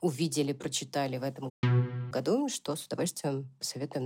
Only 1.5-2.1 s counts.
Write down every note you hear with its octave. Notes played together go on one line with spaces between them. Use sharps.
B2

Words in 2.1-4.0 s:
году, что с удовольствием посоветуем